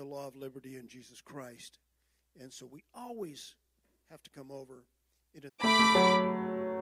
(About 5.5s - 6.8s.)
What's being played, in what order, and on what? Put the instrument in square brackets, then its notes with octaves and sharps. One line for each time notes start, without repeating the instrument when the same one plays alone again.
[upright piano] A3 [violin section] B5 D6
[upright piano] A3
F#3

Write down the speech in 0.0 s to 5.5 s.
the law of liberty in Jesus Christ. And so we always have to come over into